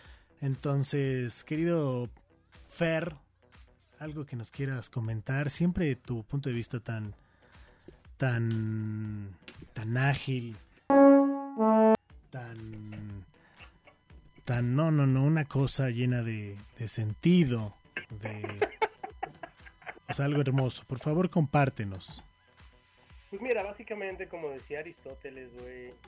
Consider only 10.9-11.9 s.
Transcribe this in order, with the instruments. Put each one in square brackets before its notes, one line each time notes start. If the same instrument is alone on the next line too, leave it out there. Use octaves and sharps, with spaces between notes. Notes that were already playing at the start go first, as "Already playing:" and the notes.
Already playing: [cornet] C#4
A3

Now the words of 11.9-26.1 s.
tan tan no, no, no, una cosa llena de, de sentido, de o sea, algo hermoso. Por favor, compártenos. Pues mira, básicamente como decía Aristóteles, güey,